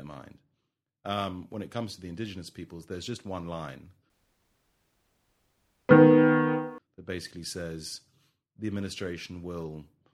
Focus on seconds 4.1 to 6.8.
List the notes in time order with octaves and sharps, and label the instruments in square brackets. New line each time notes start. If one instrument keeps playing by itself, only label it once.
[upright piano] D#3 B3